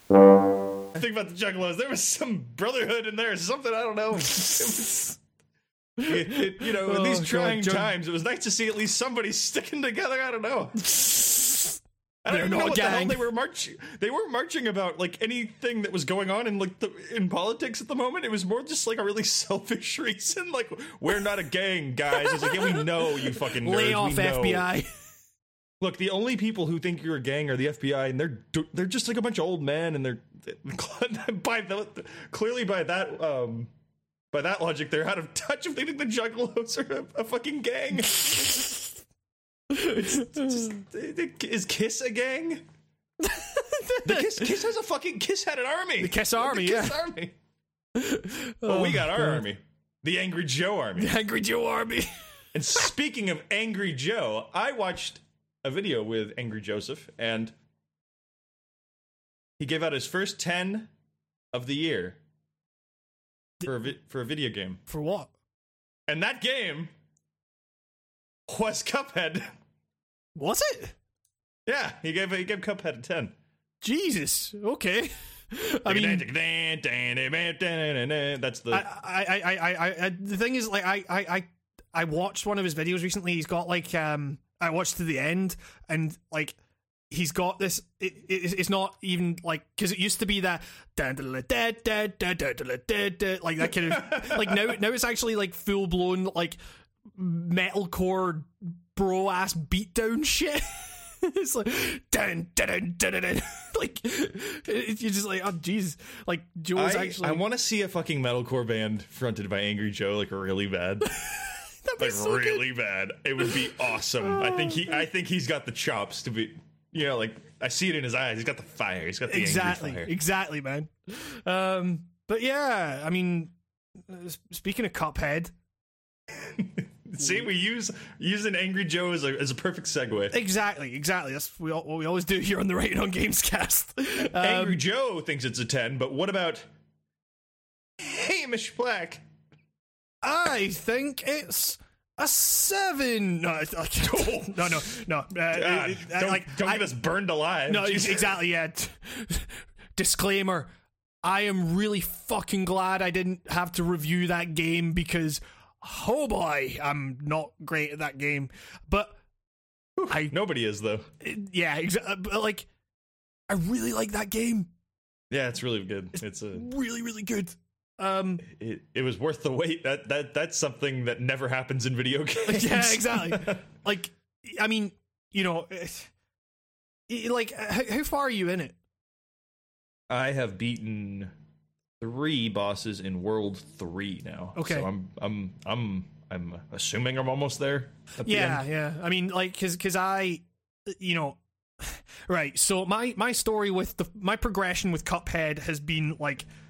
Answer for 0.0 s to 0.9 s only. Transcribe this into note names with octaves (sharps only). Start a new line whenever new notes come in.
G2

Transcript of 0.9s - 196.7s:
you think about the juggalos. There was some brotherhood in there, something I don't know. It was- it- you know, in Oh, these God, trying Jug- times, it was nice to see at least somebody sticking together. I don't know. I don't They're know what the hell they were marching. They weren't marching about like anything that was going on in like the in politics at the moment. It was more just like a really selfish reason. Like we're not a gang, guys. It's like yeah, we know you fucking nerds. Lay off. FBI. Look, the only people who think you're a gang are the FBI, and they're they're just like a bunch of old men, and they're by the clearly by that um by that logic, they're out of touch if they think the Juggalos are a, a fucking gang. Is Kiss a gang? the Kiss Kiss has a fucking Kiss had an army. The Kiss Army, Kiss yeah. army. Well, we oh, got our God. army, the Angry Joe army. The Angry Joe Army. And speaking of Angry Joe, I watched a video with Angry Joe Show, and he gave out his first ten of the year for a vi- for a video game, For what? and that game was Cuphead. Was it? Yeah, he gave he gave Cuphead a ten. Jesus. Okay. I mean, that's the. I, I, I, I, the thing is, like, I, I, I watched one of his videos recently. He's got like, um, I watched to the end, and like, he's got this. It, it, it's not even like because it used to be that like that kind of like now now it's actually like full blown like metalcore bro ass beatdown shit. it's like dun dun dun dun dun, like it, you're just like oh jeez like Joe's I, actually I want to see a fucking metalcore band fronted by Angry Joe, like really bad. like so good. really bad. It would be awesome. I think he I think he's got the chops to be you know, like I see it in his eyes. He's got the fire. He's got the exactly exactly man um but yeah i mean uh, speaking of cuphead See, we use use an angry Joe as a as a perfect segue. exactly exactly that's we, all, what we always do here on the Writing on Gamescast. Um, angry Joe thinks it's a ten, but what about Hamish Black? i think it's a seven no it's- no no no uh, it- uh, don't like, don't I- get us burned alive. No, Jesus. exactly. Yeah. Disclaimer: I am really fucking glad I didn't have to review that game because, oh boy, I'm not great at that game. But I, Nobody is though. yeah, exa- but like, I really like that game. Yeah, it's really good. It's a Really, really good. Um, it, it was worth the wait. That that that's something that never happens in video games. yeah, exactly. like, I mean, you know, eh, like, how, how far are you in it? I have beaten three bosses in World Three now. Okay. so I'm I'm I'm I'm assuming I'm almost there. at the Yeah, end. yeah. I mean, like, cause, cause I, you know, right. So my my story with the my progression with Cuphead has been like,